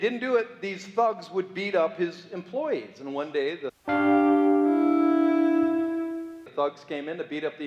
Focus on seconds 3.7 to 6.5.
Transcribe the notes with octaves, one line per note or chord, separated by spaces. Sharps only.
D4 G4 F5
E4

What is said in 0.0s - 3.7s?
didn't do it, these thugs would beat up his employees. And one day the